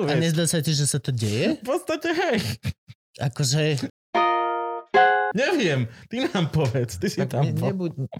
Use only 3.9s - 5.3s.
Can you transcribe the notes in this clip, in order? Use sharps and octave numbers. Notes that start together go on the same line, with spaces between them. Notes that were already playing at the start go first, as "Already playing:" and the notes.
F4 A#4 D#5
G#4 C5 F#5